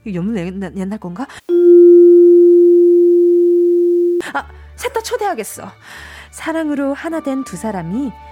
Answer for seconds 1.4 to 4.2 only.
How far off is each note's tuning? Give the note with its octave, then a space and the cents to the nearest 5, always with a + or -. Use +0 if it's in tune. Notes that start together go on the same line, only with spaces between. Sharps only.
F4 -5